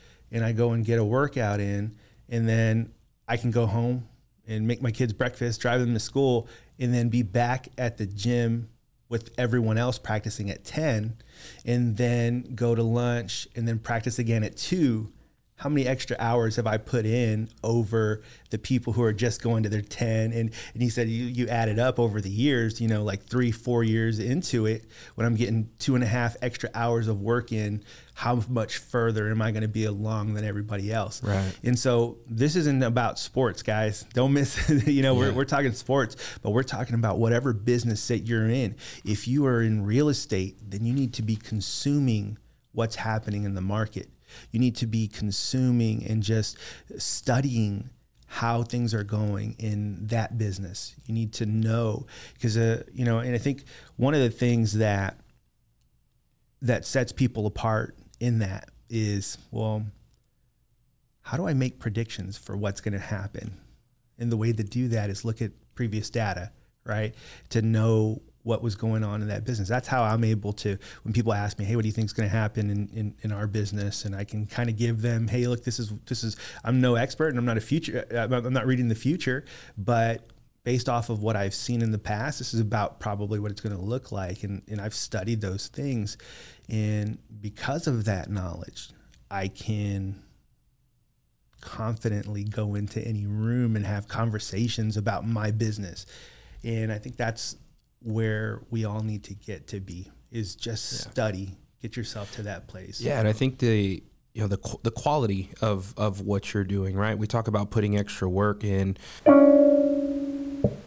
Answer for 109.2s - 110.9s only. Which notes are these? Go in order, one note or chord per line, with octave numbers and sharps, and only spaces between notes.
C#4 D4 E4 D5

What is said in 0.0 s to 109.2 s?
and I go and get a workout in, and then I can go home and make my kids breakfast, drive them to school, and then be back at the gym with everyone else practicing at 10 and then go to lunch and then practice again at 2 how many extra hours have I put in over the people who are just going to their 10? And, and he said, you, you add it up over the years, you know, like three, four years into it, when I'm getting two and a half extra hours of work in, how much further am I going to be along than everybody else? Right. And so this isn't about sports, guys. Don't miss, you know, Yeah. we're, we're talking sports, but we're talking about whatever business that you're in. If you are in real estate, then you need to be consuming what's happening in the market. You need to be consuming and just studying how things are going in that business. You need to know because uh, you know, and I think one of the things that that sets people apart in that is well, how do I make predictions for what's going to happen? And the way to do that is look at previous data, right? To know what was going on in that business. That's how I'm able to, when people ask me, hey, what do you think is going to happen in, in, in our business? And I can kind of give them, hey, look, this is, this is, I'm no expert and I'm not a future, uh, I'm not reading the future, but based off of what I've seen in the past, this is about probably what it's going to look like. And, and I've studied those things. And because of that knowledge, I can confidently go into any room and have conversations about my business. And I think that's where we all need to get to be is just study, get yourself to that place. Yeah, and I think the you know the the quality of of what you're doing, right? We talk about putting extra work in.